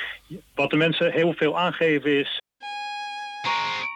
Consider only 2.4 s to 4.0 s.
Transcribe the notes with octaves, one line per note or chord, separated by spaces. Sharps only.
G#5
G#3 C4 A#5 C#6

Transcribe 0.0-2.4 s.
wat de mensen heel veel aangeven is...